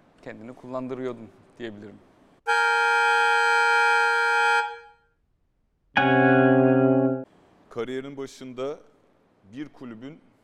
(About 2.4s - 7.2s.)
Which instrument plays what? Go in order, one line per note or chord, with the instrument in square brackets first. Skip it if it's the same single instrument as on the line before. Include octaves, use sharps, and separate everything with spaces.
[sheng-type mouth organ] A#4 G#5 G6
[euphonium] C3 [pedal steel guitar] C#4 F#5 G#5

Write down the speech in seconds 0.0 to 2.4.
Kendini kullandırıyordun diyebilirim.